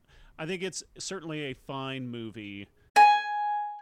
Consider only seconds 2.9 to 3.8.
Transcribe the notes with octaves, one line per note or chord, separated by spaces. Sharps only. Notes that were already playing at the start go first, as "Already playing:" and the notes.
G#5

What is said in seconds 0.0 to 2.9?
I think it's certainly a fine movie